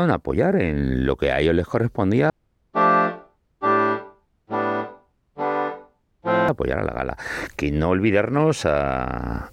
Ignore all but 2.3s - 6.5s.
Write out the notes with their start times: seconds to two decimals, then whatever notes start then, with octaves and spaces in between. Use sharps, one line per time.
2.75 F3 A3 D4 G4
3.62 A2 G3 D4 G4
4.50 A2 G3 B3 D4
5.37 D3 G3 B3 D4
6.25 A2 F3 C4 F4